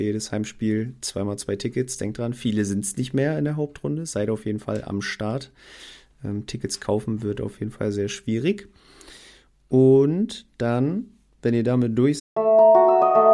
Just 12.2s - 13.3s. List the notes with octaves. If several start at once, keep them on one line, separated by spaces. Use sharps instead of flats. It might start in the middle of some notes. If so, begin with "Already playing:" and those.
A3
A#5
F#4
E6
D#5
A3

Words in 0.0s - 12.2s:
jedes Heimspiel zweimal zwei Tickets. Denkt dran, viele sind es nicht mehr in der Hauptrunde. Seid auf jeden Fall am Start. Ähm, Tickets kaufen wird auf jeden Fall sehr schwierig. Und dann, wenn ihr damit durch